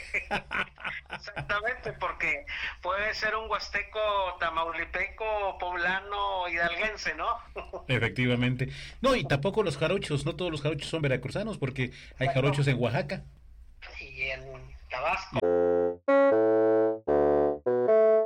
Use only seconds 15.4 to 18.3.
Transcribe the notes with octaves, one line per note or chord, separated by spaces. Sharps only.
F2
C#4
A2
D2
B2
A3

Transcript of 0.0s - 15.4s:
Exactamente, porque puede ser un huasteco tamaulipeco, poblano, hidalguense, ¿no? Efectivamente. No, y tampoco los jarochos, no todos los jarochos son veracruzanos, porque hay jarochos en Oaxaca. Y en Tabasco.